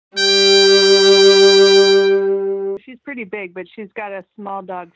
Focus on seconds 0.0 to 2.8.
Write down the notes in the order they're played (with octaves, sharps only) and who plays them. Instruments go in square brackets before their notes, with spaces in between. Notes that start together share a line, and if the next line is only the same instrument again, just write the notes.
[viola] G3 [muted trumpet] G5